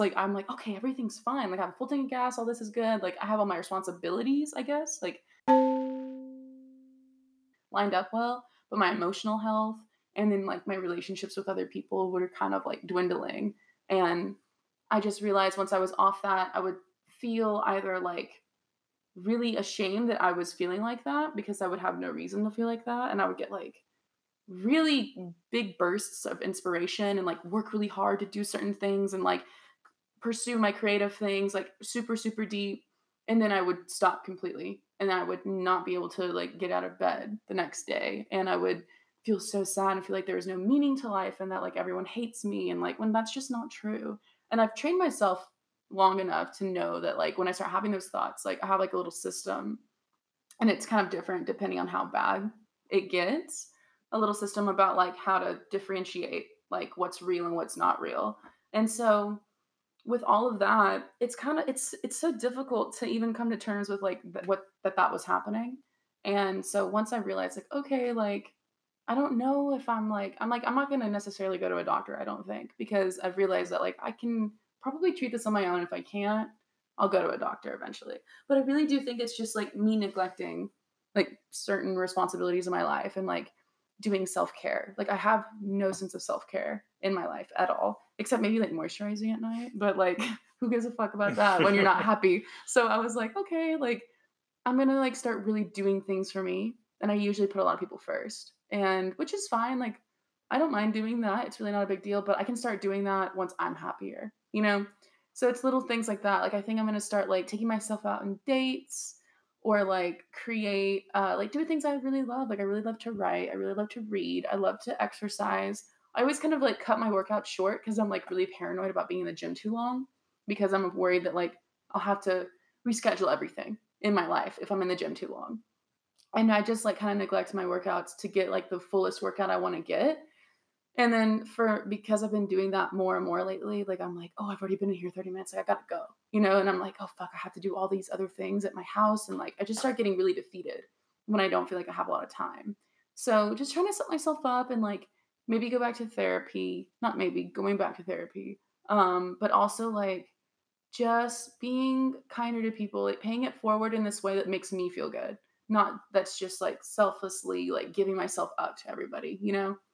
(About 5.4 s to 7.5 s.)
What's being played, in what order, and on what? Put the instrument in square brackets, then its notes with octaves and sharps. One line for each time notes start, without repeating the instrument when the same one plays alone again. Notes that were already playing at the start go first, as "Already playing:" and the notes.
[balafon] C4 C5 A5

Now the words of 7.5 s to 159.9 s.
lined up well. But my emotional health and then like my relationships with other people were kind of like dwindling. And I just realized once I was off that, I would feel either like really ashamed that I was feeling like that because I would have no reason to feel like that. And I would get like really big bursts of inspiration and like work really hard to do certain things and like pursue my creative things like super, super deep. And then I would stop completely and I would not be able to like get out of bed the next day. And I would feel so sad and feel like there is no meaning to life and that like everyone hates me. And like when that's just not true. And I've trained myself long enough to know that like when I start having those thoughts, like I have like a little system and it's kind of different depending on how bad it gets. A little system about like how to differentiate like what's real and what's not real. And so with all of that, it's kind of it's it's so difficult to even come to terms with like th- what that that was happening. And so once I realized like okay, like I don't know if I'm like I'm like I'm not going to necessarily go to a doctor, I don't think, because I've realized that like I can probably treat this on my own if I can't I'll go to a doctor eventually. But I really do think it's just like me neglecting like certain responsibilities in my life and like doing self-care. Like I have no sense of self-care in my life at all, except maybe like moisturizing at night, but like who gives a fuck about that when you're not happy? So I was like, okay, like I'm going to like start really doing things for me, and I usually put a lot of people first. And which is fine, like I don't mind doing that. It's really not a big deal, but I can start doing that once I'm happier, you know? So it's little things like that. Like I think I'm gonna start like taking myself out on dates or like create uh like do things I really love. Like I really love to write, I really love to read, I love to exercise. I always kind of like cut my workout short because I'm like really paranoid about being in the gym too long because I'm worried that like I'll have to reschedule everything in my life if I'm in the gym too long. And I just like kind of neglect my workouts to get like the fullest workout I want to get. And then for because I've been doing that more and more lately, like I'm like, oh, I've already been in here 30 minutes. Like I gotta go. You know, and I'm like, oh fuck, I have to do all these other things at my house. And like I just start getting really defeated when I don't feel like I have a lot of time. So just trying to set myself up and like maybe go back to therapy. Not maybe going back to therapy. Um, but also like just being kinder to people, like paying it forward in this way that makes me feel good. Not that's just like selflessly like giving myself up to everybody, you know?